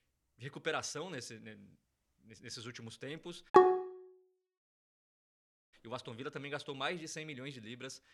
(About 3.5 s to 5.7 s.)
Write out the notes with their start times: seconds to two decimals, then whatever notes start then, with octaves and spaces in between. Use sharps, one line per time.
3.54 F#4 G#5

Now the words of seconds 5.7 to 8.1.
E o Aston Villa também gastou mais de 100 milhões de libras.